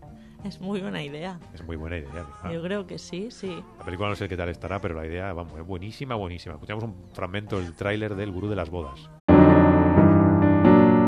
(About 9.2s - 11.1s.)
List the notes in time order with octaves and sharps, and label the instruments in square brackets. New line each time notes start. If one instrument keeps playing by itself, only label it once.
[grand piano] F2 D3 F#3 D4
D#4
D4
G2 E3 D#4
D4
D4
A#2 F#3 D4